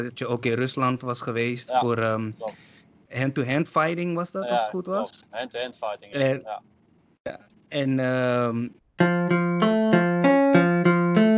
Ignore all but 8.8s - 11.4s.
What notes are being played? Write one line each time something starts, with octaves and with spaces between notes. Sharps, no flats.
F3
F3
A3
F3
C#4
F3
F3
A3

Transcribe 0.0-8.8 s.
dat je ook in Rusland was geweest ja, voor um, hand-to-hand fighting, was dat, ja, als het goed was? Hand-to-hand fighting, en, ja. ja. En, um,